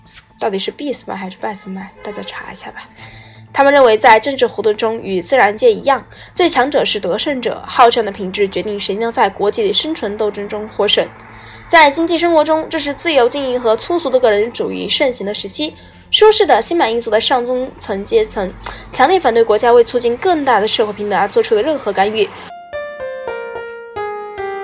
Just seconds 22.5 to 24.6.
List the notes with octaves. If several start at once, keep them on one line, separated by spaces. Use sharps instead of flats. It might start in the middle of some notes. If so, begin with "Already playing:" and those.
Already playing: F5
D5
C5
A#4
A#4
G#4
G4